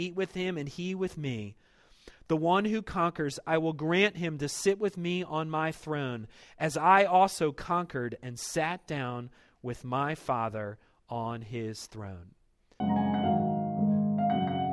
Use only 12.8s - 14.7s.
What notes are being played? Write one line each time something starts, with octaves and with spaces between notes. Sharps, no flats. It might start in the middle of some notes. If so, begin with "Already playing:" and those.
Already playing: F#2 C#3 F3 G#3 F#5
A#5
G#5
F#5
G#2 D#3 F#3 F5
G#2 D#3 G#3
F5
F#2 C#3 F#3 F#5
F#5